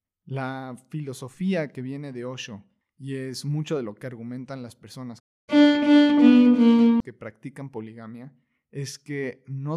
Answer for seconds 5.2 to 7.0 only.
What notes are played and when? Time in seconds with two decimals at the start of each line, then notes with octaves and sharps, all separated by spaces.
5.50 D4
5.85 D4
6.21 B3
6.57 A#3